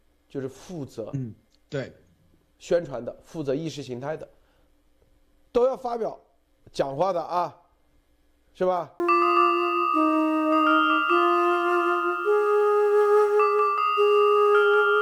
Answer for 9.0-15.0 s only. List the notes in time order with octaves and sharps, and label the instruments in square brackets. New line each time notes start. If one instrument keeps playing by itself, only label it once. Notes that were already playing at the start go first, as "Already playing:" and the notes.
Already playing: [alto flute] F4
[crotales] D6
D#6
D6
[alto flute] D#4
[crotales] D#6
F6
D#6
D6
[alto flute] F4 [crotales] D6
[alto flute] G#4
[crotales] D6
D6
D#6
[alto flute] G#4
[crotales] F6
F6